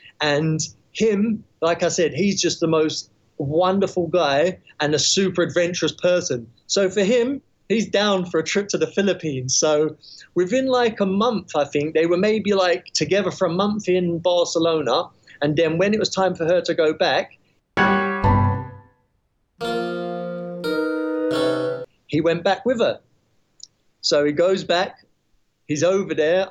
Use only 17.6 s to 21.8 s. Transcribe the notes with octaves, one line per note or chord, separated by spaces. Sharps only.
G3 C#5 F#5 G#6
G2 C3 B3 B4 A5 B5
F3 A#3 F4
D#4 A#4 B4
C3 C#4 A4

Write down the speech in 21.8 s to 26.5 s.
he went back with her. So he goes back, he's over there.